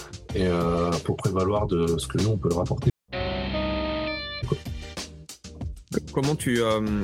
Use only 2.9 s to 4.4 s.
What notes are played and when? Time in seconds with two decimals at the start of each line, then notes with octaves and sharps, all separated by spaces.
3.13 G1 C2 A2 C3 F#3
3.53 D#4
4.07 D5